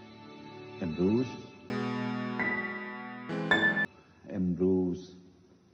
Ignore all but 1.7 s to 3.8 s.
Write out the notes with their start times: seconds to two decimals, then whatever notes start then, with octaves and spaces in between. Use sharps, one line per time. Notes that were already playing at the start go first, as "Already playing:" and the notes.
Already playing: B2 G#3 B3
2.40 B6
3.29 E3 G#3 C4
3.51 A6